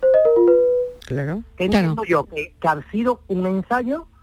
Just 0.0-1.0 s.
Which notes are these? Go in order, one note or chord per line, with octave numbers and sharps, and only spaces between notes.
C5
D#5
A#4
F4
B4